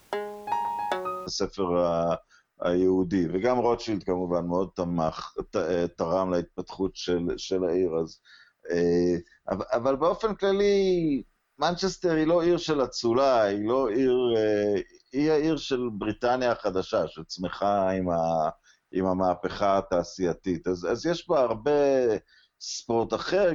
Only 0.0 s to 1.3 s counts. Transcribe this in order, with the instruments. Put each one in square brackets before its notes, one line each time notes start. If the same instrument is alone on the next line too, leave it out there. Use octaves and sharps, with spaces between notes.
[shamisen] G#3
[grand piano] G#5
A#5
A#5
G#5
[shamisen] F#3
[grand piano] D#6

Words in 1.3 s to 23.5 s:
הספר ה... היהודי, וגם רוטשילד כמובן מאוד תמך, תרם להתפתחות של, של העיר, אז... אה, אבל באופן כללי, מנצ'סטר היא לא עיר של אצולה, היא לא עיר, אה, היא העיר של בריטניה החדשה, שצמחה עם, ה, עם המהפכה התעשייתית. אז, אז יש בה הרבה ספורט אחר,